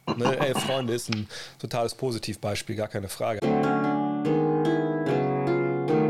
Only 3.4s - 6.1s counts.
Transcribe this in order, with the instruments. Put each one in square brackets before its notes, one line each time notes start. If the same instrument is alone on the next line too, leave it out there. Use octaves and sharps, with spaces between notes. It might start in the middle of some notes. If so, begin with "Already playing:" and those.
[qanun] D3 F#3 A3 C4
C#4
D4
D#3 G#3 B3
E4
C#3 F#3 B3
F4
D#3 F#3 A3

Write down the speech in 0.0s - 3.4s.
Ne, ey, Freunde ist ein totales Positivbeispiel, gar keine Frage.